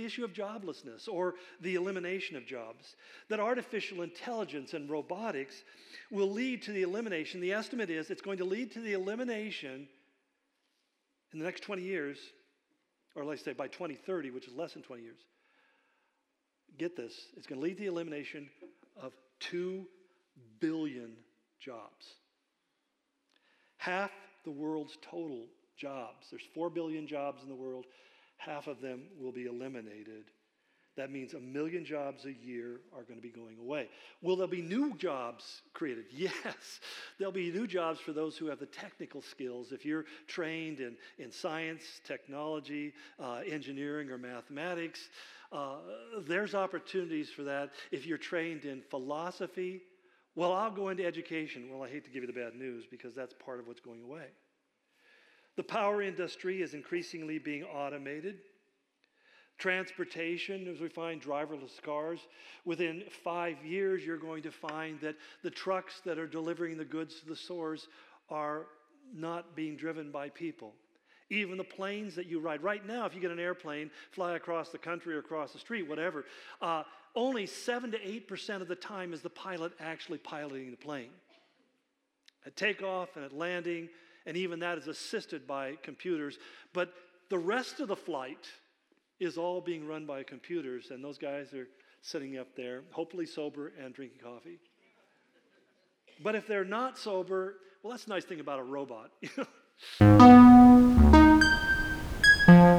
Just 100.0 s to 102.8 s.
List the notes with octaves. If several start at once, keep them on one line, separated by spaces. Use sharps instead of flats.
G#2
B3
D2
D#4
G6
G#6
F3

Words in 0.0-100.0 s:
issue of joblessness or the elimination of jobs. That artificial intelligence and robotics will lead to the elimination, the estimate is it's going to lead to the elimination in the next 20 years, or let's say by 2030, which is less than 20 years. Get this, it's going to lead to the elimination of 2 billion jobs. Half the world's total jobs, there's 4 billion jobs in the world, half of them will be eliminated. That means a million jobs a year are going to be going away. Will there be new jobs created? Yes. There'll be new jobs for those who have the technical skills. If you're trained in, in science, technology, uh, engineering, or mathematics, uh, there's opportunities for that. If you're trained in philosophy, well, I'll go into education. Well, I hate to give you the bad news because that's part of what's going away. The power industry is increasingly being automated. Transportation, as we find driverless cars, within five years, you're going to find that the trucks that are delivering the goods to the stores are not being driven by people. Even the planes that you ride. Right now, if you get an airplane, fly across the country or across the street, whatever, uh, only 7 to 8% of the time is the pilot actually piloting the plane. At takeoff and at landing, and even that is assisted by computers. But the rest of the flight is all being run by computers, and those guys are sitting up there, hopefully sober and drinking coffee. But if they're not sober, well, that's the nice thing about a robot.